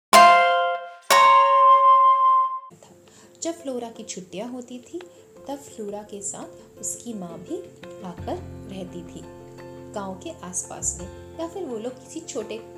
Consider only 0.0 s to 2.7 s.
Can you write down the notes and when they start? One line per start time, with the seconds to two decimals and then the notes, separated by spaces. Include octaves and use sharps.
0.13 C5 F5 C6
1.10 C#5 A#5 C6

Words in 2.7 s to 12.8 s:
था। जब फ्लोरा की छुट्टियाँ होती थी तब फ्लोरा के साथ उसकी माँ भी आकर रहती थी। गाँव के आसपास में, या फिर वो लोग किसी छोटे